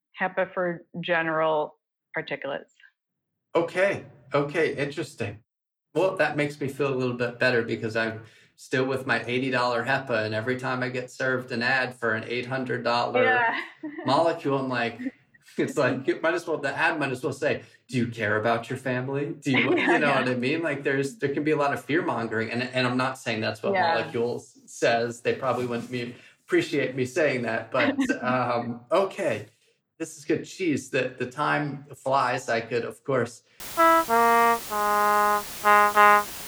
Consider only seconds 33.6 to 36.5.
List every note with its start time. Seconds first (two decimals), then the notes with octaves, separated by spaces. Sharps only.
33.78 E4
34.10 A#3
34.71 G#3
35.65 G#3
35.95 G#3